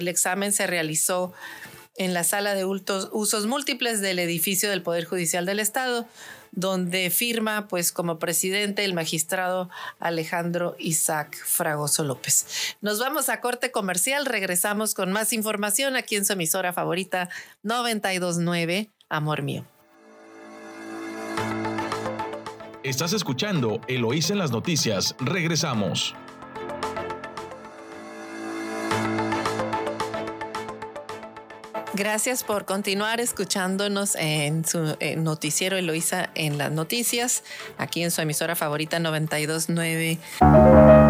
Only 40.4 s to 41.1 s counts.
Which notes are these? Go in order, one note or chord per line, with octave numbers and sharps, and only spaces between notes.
D2 F#5
D#5
D2
C5
D2 D#5
D#5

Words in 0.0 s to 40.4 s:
El examen se realizó en la sala de usos múltiples del edificio del Poder Judicial del Estado, donde firma pues como presidente el magistrado Alejandro Isaac Fragoso López. Nos vamos a corte comercial, regresamos con más información aquí en su emisora favorita 929 Amor Mío. Estás escuchando Eloís en las noticias, regresamos. Gracias por continuar escuchándonos en su noticiero Eloísa en las noticias, aquí en su emisora favorita 929